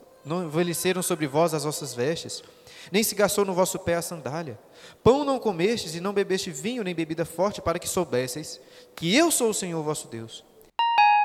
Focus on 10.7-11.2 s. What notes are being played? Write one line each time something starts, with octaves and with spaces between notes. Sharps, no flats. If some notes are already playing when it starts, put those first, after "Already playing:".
A#5
G#5